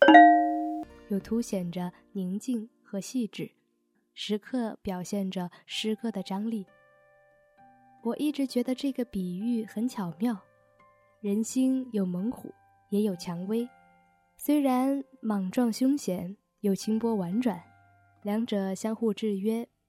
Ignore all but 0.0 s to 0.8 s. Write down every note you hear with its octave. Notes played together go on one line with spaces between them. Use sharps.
C#5
D#4
F5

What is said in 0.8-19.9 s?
又凸显着宁静和细致，时刻表现着诗歌的张力。我一直觉得这个比喻很巧妙，人心有猛虎，也有蔷薇，虽然莽撞凶险，又轻波婉转，两者相互制约，